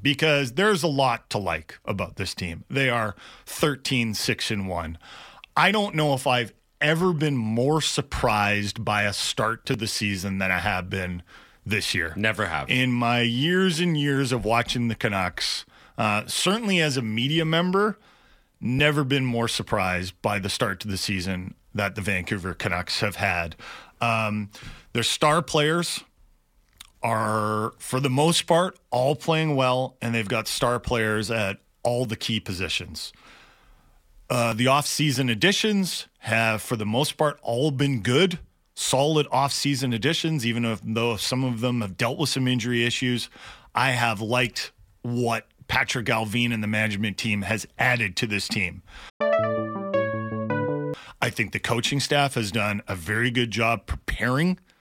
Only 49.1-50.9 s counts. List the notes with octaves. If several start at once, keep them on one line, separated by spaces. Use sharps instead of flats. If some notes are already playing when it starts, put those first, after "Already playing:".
A3 D5
E5
A2 D5
A2
G3
A2 C#5
A2
A2
D3 B4
D3